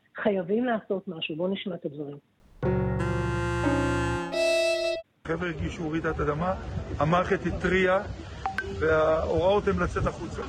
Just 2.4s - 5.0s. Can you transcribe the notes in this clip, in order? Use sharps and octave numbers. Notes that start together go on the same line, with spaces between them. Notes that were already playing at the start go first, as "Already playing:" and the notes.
F#1 C#2 A#2 F#3
F3
C#4 D#4
F4 D#5 E5